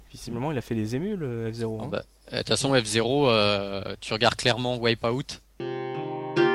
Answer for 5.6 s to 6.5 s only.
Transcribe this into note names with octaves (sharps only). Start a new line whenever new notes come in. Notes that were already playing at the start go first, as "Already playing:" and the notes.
Already playing: C3 G#3 F4
D#3
A#3 F4 G4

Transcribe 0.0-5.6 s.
Visiblement, il a fait des émules, F0. Hein. Bah, de toute façon, F0, euh, tu regardes clairement Wipeout.